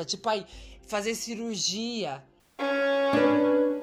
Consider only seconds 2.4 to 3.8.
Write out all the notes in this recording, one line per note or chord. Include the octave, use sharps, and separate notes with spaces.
C#4
D4 B4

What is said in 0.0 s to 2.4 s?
Tipo aí, fazer cirurgia